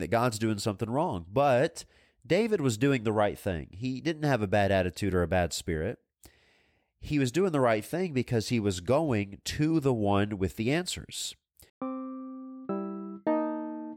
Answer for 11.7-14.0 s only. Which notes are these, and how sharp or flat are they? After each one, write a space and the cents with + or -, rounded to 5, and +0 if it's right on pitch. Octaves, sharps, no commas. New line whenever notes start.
C4 +0 D6 +0
G3 +0 E4 +0 E6 +0
A#3 +0 D#4 +0 A5 +0